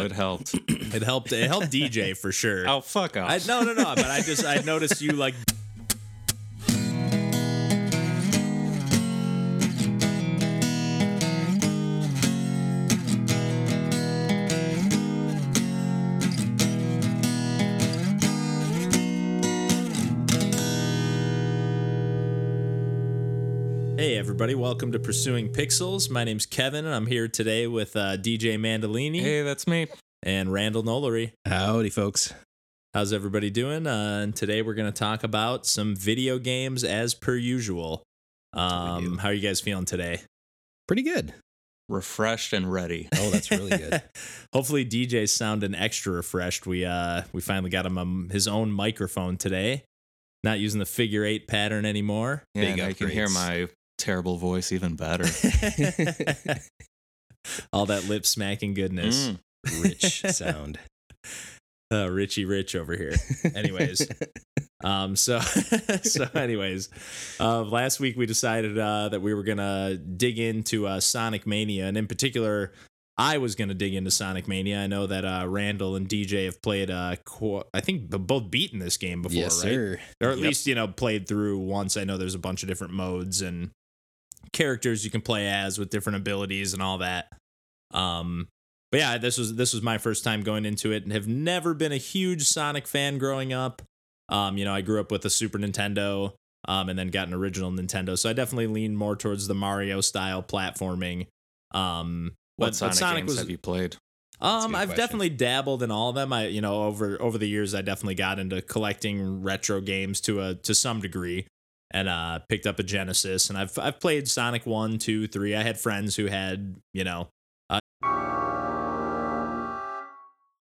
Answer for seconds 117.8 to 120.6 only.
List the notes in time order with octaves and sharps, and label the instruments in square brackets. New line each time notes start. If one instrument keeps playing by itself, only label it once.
[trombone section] A#1 D#2 A#2 [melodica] C#4 G4 E5 [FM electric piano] C#6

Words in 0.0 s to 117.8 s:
it helped. it helped. It helped DJ for sure. oh, fuck off. I, no, no, no. But I just I noticed you like. Hey everybody, welcome to Pursuing Pixels. My name's Kevin, and I'm here today with uh, DJ Mandolini hey, that's me. and Randall Nolery. Howdy, folks. How's everybody doing? Uh, and today we're going to talk about some video games as per usual. Um, how are you guys feeling today? Pretty good. Refreshed and ready. Oh, that's really good. Hopefully, DJ's sounding extra refreshed. We uh, we finally got him um, his own microphone today. Not using the figure eight pattern anymore. Yeah, Big and I can hear my terrible voice even better. All that lip smacking goodness. Mm. Rich sound. Uh, Richie Rich over here. Anyways, Um, so, so anyways, uh, last week we decided uh, that we were gonna dig into uh, Sonic Mania, and in particular, I was gonna dig into Sonic Mania. I know that uh, Randall and DJ have played, uh, qu- I think, b- both beaten this game before, yes, right? sir. Or at Yep. least you know played through once. I know there's a bunch of different modes and characters you can play as with different abilities and all that. Um, but yeah, this was this was my first time going into it, and have never been a huge Sonic fan growing up. Um, you know, I grew up with a Super Nintendo, um, and then got an original Nintendo, so I definitely lean more towards the Mario style platforming. Um, What but, Sonic, but Sonic games was have you played? Um, I've question. definitely dabbled in all of them. I, you know, over over the years, I definitely got into collecting retro games to a to some degree, and uh, picked up a Genesis. And I've I've played Sonic one, two, three. I had friends who had, you know, uh,